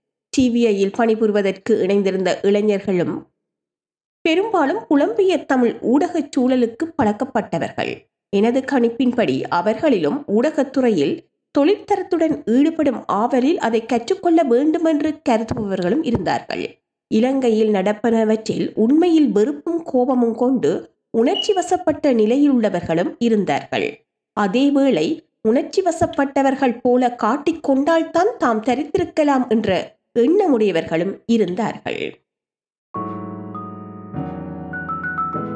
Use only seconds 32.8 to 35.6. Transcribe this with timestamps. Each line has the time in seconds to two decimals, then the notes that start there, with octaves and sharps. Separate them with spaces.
32.94 G#2 F#3 A3 E4 C#6
33.55 D#6
34.14 E2 D#3 F#3 C#4
34.73 F#6
34.89 E6
35.04 F#6
35.18 E6
35.33 A2 E3 G#3 B3 E6